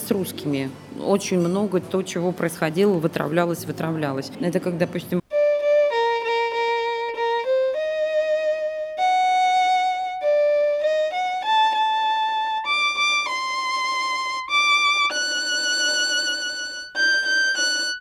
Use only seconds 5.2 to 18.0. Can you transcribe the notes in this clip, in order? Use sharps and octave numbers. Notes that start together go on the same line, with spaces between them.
D5
D5
A#4
A#4
A#4
A#4
C5
D#5
F#5
D5
D#5
F#5
A5
A5
D6
D6
C6
D6
F#6
G6
G6
F#6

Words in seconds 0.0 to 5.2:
с русскими очень много то, чего происходило, вытравлялось, вытравлялось. Это как, допустим,